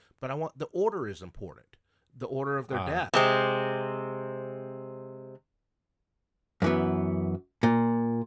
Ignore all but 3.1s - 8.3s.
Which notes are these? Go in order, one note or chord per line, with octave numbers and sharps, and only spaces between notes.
C3 G#3 C4
F#2 E3 B3
A#2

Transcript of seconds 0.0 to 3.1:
but I want the order is important. The order of their Ah, death.